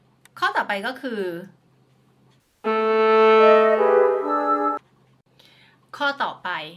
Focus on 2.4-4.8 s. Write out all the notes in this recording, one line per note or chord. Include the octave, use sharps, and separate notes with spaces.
A3
D#5 E5
G4 G#4 B4
D4 G#4 E6